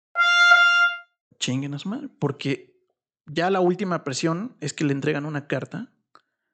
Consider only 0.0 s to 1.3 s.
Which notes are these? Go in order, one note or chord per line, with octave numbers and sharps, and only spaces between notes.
F5
F5